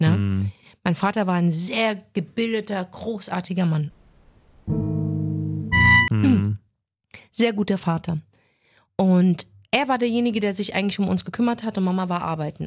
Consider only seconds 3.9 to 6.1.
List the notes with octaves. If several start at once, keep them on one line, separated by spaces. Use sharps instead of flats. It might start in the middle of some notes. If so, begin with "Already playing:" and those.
G#2 D#3 A3
F2 A#2 B5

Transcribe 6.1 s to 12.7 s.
Mhm. Sehr guter Vater. Und er war derjenige, der sich eigentlich um uns gekümmert hat und Mama war arbeiten.